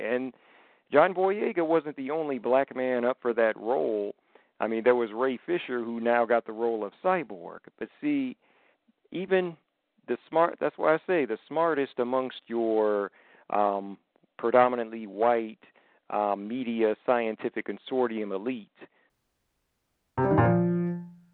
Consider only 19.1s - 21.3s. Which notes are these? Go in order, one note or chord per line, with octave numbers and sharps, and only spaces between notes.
C3
G3
D#3
A#2
F3